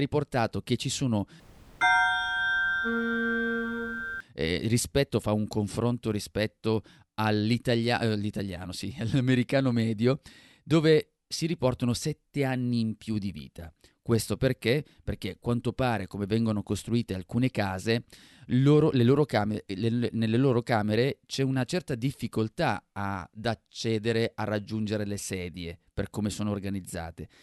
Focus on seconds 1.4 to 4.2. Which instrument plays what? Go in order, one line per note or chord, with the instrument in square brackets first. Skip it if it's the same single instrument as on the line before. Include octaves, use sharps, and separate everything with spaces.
[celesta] F#5 A#5 C7 [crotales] F6 G6
[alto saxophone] A#3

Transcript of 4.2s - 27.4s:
eh, rispetto, fa un confronto rispetto eh, all'italiano, sì, all'americano medio, dove si riportano sette anni in più di vita. Questo perché? Perché quanto pare, come vengono costruite alcune case, loro, loro camere, le, nelle loro camere c'è una certa difficoltà ad accedere a raggiungere le sedie per come sono organizzate.